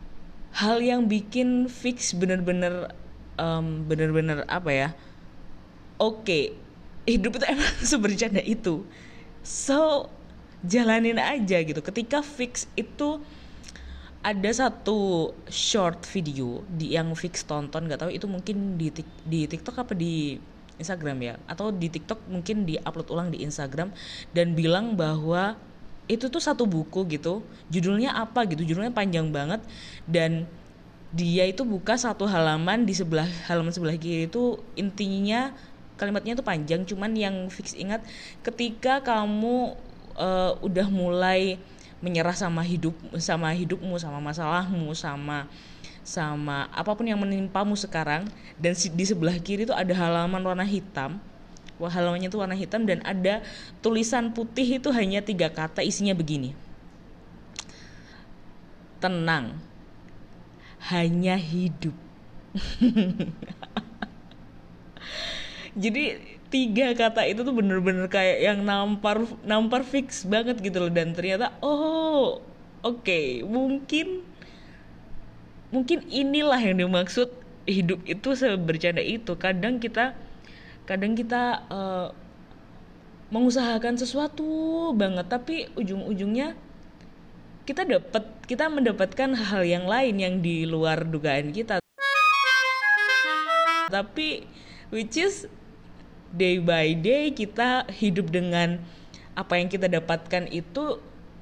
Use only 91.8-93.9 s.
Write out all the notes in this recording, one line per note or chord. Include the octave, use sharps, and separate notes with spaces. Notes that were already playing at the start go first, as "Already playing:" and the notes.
C#5
D#6
C#6
C5
C6
G#5
G#4
C5
D#4
E5
E4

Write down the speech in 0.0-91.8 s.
hal yang bikin fix bener-bener um, bener-bener apa ya oke okay, hidup itu emang sebercanda itu. So jalanin aja gitu. Ketika fix itu ada satu short video di yang fix tonton nggak tahu itu mungkin di di TikTok apa di Instagram ya? Atau di TikTok mungkin di upload ulang di Instagram dan bilang bahwa itu tuh satu buku gitu judulnya apa gitu judulnya panjang banget dan dia itu buka satu halaman di sebelah halaman sebelah kiri itu intinya kalimatnya tuh panjang cuman yang fix ingat ketika kamu uh, udah mulai menyerah sama hidup sama hidupmu sama masalahmu sama sama apa pun yang menimpamu sekarang. Dan di sebelah kiri itu ada halaman warna hitam. Wah halamannya itu warna hitam dan ada tulisan putih itu hanya tiga kata isinya begini. Tenang hanya hidup jadi tiga kata itu tuh bener-bener kayak yang nampar nampar fix banget gitu loh. Dan ternyata oh oke okay, mungkin mungkin inilah yang dimaksud hidup itu sebercanda itu. Kadang kita kadang kita uh, mengusahakan sesuatu banget tapi ujung-ujungnya kita dapat kita mendapatkan hal yang lain yang di luar dugaan kita.